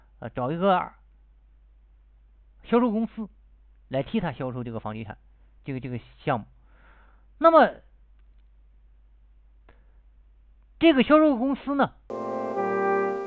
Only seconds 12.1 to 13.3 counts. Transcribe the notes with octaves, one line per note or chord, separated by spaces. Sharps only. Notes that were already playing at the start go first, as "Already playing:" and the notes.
Already playing: A#2 A3 C4 G4 C5
A#2 G3 C4 G4